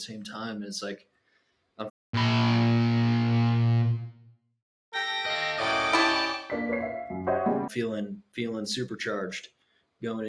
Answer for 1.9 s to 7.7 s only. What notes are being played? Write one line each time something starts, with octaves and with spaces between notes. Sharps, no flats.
A#2 B5
G4 A4 G5 A#6
D#5 F5
F#2 A2 D5 D#5 G5 D6
C#4 E4 G4 A5
A#3 D4 B6
A#3 B4 C#5 C7
E5 F5
F#2
F#4 G4 C5 C#5 D#5 E5
C#3 G3 B3 G#4